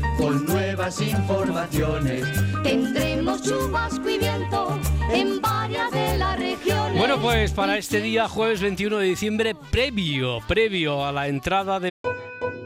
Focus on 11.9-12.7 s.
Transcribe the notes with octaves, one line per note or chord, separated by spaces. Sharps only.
B4
B4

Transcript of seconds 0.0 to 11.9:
con nuevas informaciones. Tendremos chubasco y viento en varias de las regiones. Bueno, pues para este día, jueves 21 de diciembre, previo, previo a la entrada de